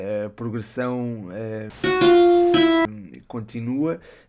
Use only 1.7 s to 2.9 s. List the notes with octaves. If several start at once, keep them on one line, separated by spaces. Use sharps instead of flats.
F#4
F4
E4